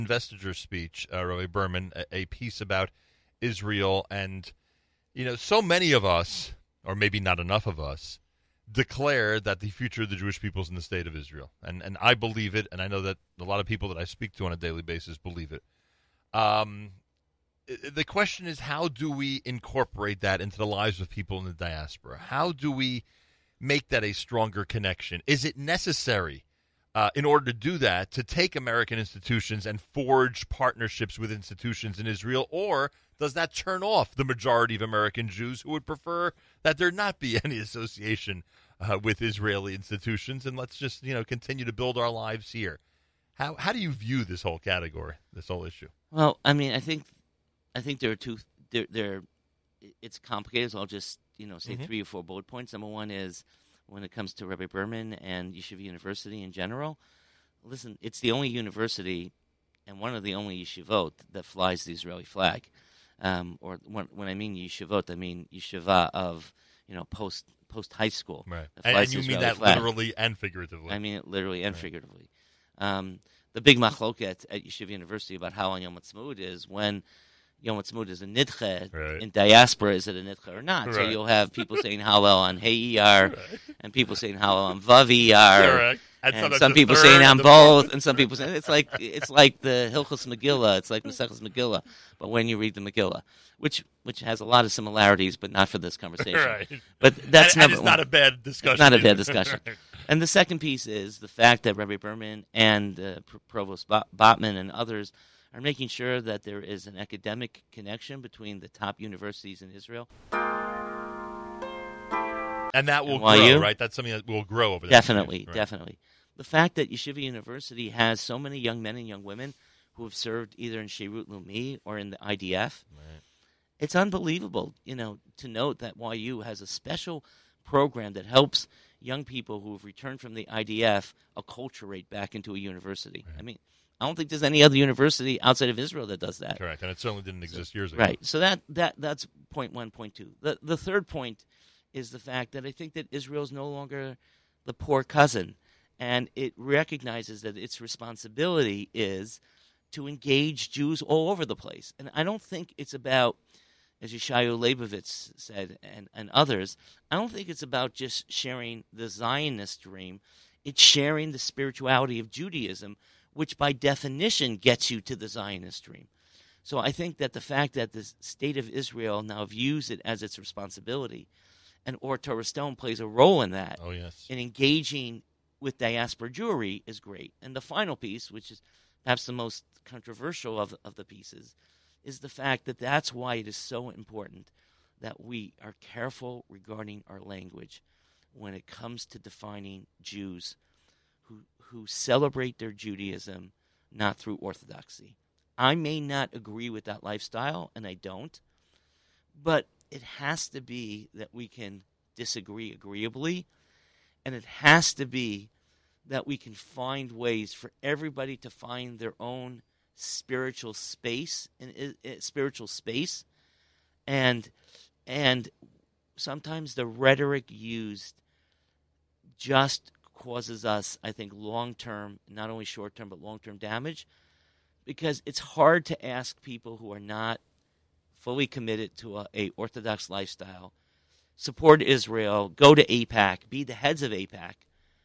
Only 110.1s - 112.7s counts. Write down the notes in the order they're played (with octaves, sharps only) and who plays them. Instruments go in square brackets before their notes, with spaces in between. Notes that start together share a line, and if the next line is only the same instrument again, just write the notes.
[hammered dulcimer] G#3 A#3 F4 G5
C5
A3 E4 G4